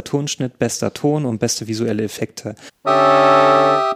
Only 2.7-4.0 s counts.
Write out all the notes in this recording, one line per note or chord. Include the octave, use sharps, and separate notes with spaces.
D3 C#4 G4 A4 E5 D#6